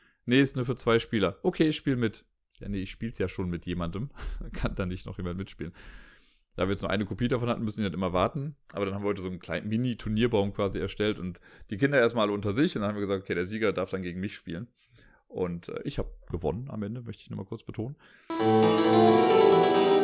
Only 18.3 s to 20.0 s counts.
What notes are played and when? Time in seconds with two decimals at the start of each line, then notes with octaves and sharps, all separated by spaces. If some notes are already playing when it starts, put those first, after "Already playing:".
Already playing: E4
18.40 A2
18.62 E3 D#4
18.78 E4
18.85 A2
18.93 F4
19.07 B2 E4
19.18 A#4
19.30 G3 A4
19.41 E4
19.52 E2 E4
19.63 E4
19.74 G3 D#4
19.87 D#4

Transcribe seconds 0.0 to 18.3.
Nee, ist nur für zwei Spieler. Okay, ich spiele mit. Ja, nee, ich spiel's ja schon mit jemandem. Kann da nicht noch jemand mitspielen. Da wir jetzt nur eine Kopie davon hatten, müssen die halt immer warten. Aber dann haben wir heute so einen kleinen Mini-Turnierbaum quasi erstellt und die Kinder erstmal alle unter sich. Und dann haben wir gesagt, okay, der Sieger darf dann gegen mich spielen. Und äh, ich habe gewonnen am Ende, möchte ich nochmal kurz betonen.